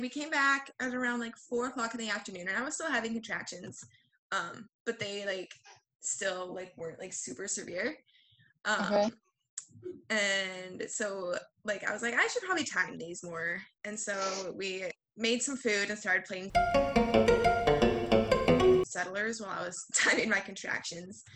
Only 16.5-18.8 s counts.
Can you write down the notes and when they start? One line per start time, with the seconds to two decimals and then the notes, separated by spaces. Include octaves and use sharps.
16.55 F5
16.75 C#4
16.96 A#3
17.14 A2
17.28 A#4
17.45 F5
17.67 D3
17.82 A#2
18.12 A2
18.32 C5
18.48 E2
18.60 F#4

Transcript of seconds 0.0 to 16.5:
we came back at around like four o'clock in the afternoon and i was still having contractions um but they like still like weren't like super severe um Okay. and so like i was like i should probably time these more and so we made some food and started playing